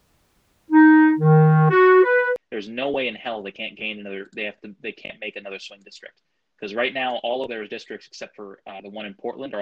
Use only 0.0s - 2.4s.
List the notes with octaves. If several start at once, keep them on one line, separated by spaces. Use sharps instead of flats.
D#4
D#3
F#4
B4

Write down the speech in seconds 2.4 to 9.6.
There's no way in hell they can't gain another. They have to. They can't make another swing district because right now all of their districts except for uh, the one in Portland are